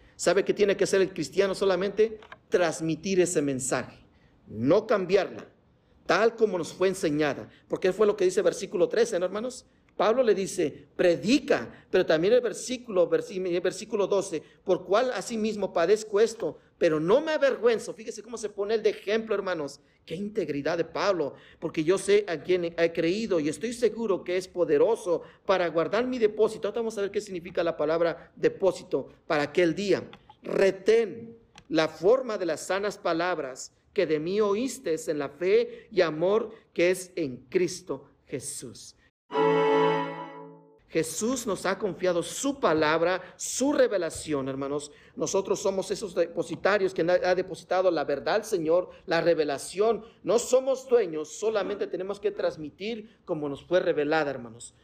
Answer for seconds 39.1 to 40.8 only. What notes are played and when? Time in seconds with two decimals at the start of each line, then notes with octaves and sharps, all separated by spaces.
39.32 E3 C#4 D#4 A4 B5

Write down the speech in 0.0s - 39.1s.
¿Sabe qué tiene que hacer el cristiano solamente? Transmitir ese mensaje, no cambiarla, tal como nos fue enseñada. Porque fue lo que dice versículo 13, ¿no, hermanos? Pablo le dice, predica, pero también el versículo, versículo 12, por cual asimismo padezco esto, pero no me avergüenzo. Fíjese cómo se pone el de ejemplo, hermanos. Qué integridad de Pablo, porque yo sé a quien he creído y estoy seguro que es poderoso para guardar mi depósito. Ahora vamos a ver qué significa la palabra depósito para aquel día. Retén la forma de las sanas palabras que de mí oíste en la fe y amor que es en Cristo Jesús.